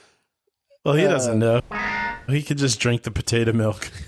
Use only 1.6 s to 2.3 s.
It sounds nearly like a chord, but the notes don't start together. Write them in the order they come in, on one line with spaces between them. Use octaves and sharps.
G#3 D#4 B3 A#3 D4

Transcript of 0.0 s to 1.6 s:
Well, he Uh, doesn't know.